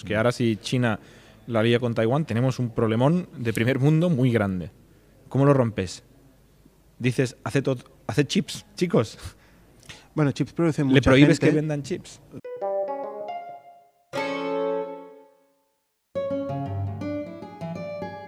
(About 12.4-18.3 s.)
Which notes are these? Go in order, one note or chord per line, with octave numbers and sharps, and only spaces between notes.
B4
G3
C#4
G#3
F5
F3 C#4 A4
C#5
C#4
C#3
G2
D2
D4
E4
G#4
E3
D5
G#4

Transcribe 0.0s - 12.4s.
Que ahora si China la lía con Taiwán, tenemos un problemón de primer mundo muy grande. ¿Cómo lo rompes? Dices, haced, ot- haced chips, chicos. Bueno, Chips produce mucha Le prohíbes gente. que vendan chips.